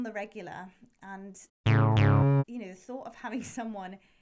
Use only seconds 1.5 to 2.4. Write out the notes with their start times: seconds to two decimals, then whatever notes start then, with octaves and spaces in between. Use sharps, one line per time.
1.66 A2 C#3
1.96 G#2 C#3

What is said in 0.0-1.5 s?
the regular, and